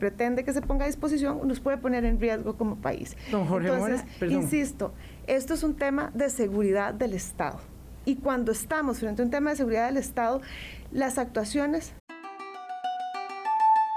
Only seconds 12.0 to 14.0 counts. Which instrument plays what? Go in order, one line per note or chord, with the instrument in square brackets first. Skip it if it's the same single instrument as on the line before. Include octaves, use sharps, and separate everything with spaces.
[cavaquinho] E4
G4
G4
F#5
F#5
F#5
F#5
G4
G4
A5
A5
A5